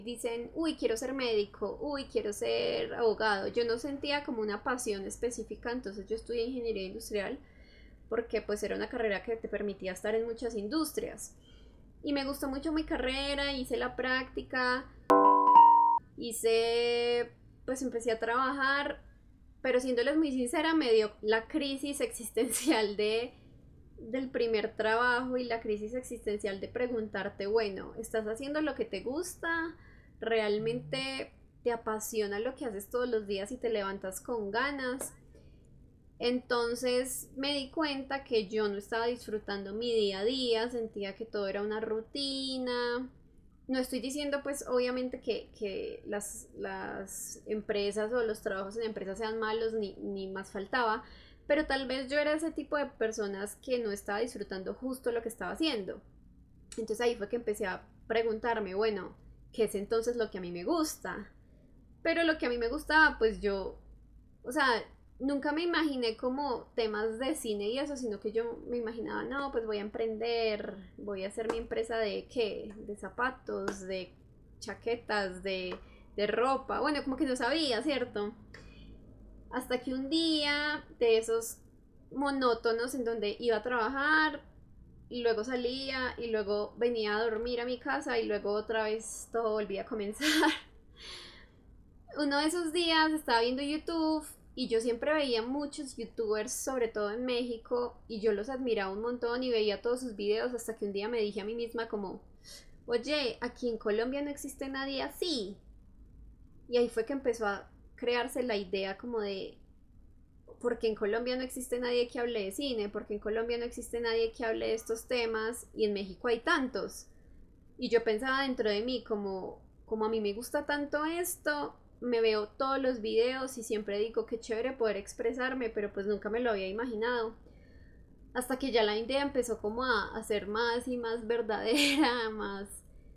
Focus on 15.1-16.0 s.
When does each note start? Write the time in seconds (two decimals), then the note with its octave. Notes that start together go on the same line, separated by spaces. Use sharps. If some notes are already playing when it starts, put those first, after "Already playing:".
Already playing: D4 G4 B4 E5 G5 B5 C6
15.25 B5
15.47 B5
15.55 A#5